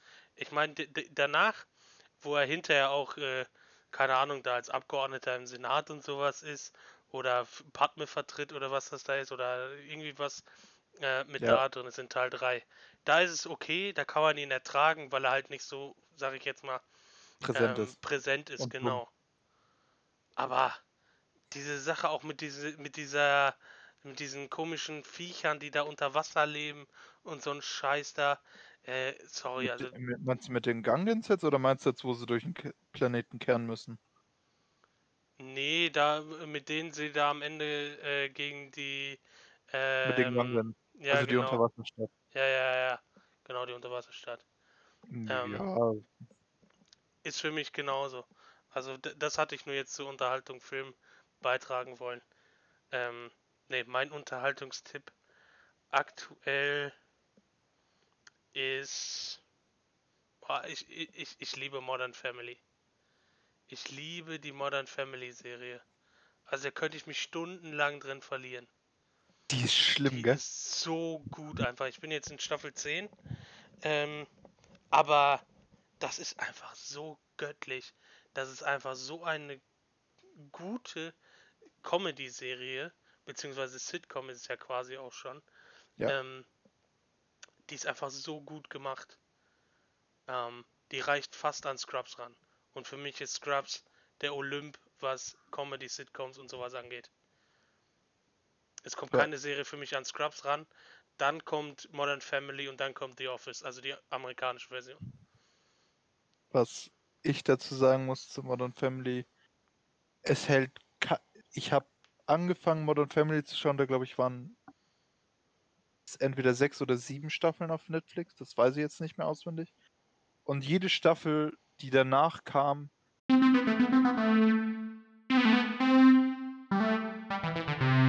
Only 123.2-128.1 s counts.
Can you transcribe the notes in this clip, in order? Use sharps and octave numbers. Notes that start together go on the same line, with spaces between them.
C4
C4
B3
A3
B3
C4
B3
A3
C4
B3
A3
B3
C4
G3
A3
G3
E3
E3
D3
C3